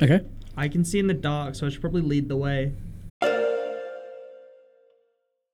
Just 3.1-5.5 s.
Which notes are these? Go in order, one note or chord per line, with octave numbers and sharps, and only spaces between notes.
A#4 C5 D5 F5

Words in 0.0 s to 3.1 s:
Okay. I can see in the dark, so I should probably lead the way.